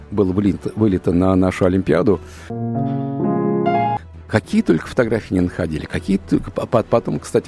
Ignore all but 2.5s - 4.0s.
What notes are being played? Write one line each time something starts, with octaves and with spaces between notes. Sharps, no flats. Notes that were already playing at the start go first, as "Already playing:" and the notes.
Already playing: A#2 A#3
C#3
F3 G#3
A#2 F5
G#5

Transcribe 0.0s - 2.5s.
было вылито, на нашу Олимпиаду.